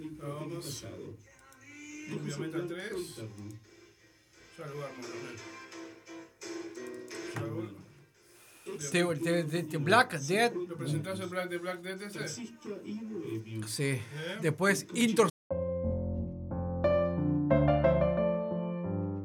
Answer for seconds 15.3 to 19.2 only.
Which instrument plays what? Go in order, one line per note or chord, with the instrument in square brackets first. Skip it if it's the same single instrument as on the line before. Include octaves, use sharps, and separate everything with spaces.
[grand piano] F2 C5
F1
F1
F2
F3 D5
D3
D2 C5 E5
D5 F5
F3 C5 E5
D5
A3 D5
F3
G2